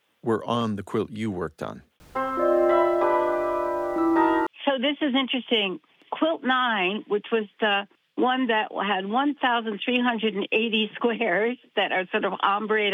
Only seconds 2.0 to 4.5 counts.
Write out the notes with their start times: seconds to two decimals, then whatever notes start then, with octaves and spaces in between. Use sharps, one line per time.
2.15 C4 C5
2.37 F4 D5 D#5
2.69 E5 B5
3.01 D4 G4 B4
3.96 E4 E6
4.16 D#4 F#4 A#4 A5 D#6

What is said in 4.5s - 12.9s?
So this is interesting. Quilt 9, which was the one that had 1,380 squares that are sort of ombreed